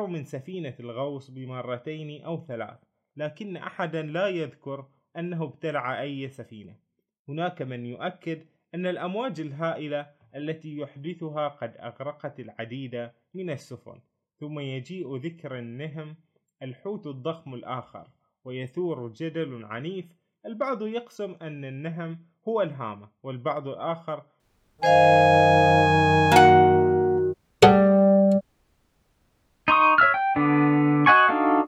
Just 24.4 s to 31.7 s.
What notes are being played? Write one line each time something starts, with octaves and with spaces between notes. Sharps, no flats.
F#2 D#3 C5 D#5 F5 G#5
A#3 F#4 F#5
G3 G#4 A4 F#5
D#4 C6 C#6 D#6
C#5 E5 E6 F6
G5
D3 B3 D4
F#4 D#5 F#5 G#5 C#6
D4 D#4 F#4 A4 F5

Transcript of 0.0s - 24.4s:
من سفينة الغوص بمرتين أو ثلاث لكن أحدا لا يذكر أنه ابتلع أي سفينة. هناك من يؤكد أن الأمواج الهائلة التي يحدثها قد أغرقت العديد من السفن ثم يجيء ذكر النهم الحوت الضخم الآخر. ويثور جدل عنيف. البعض يقسم أن النهم هو الهامة والبعض الآخر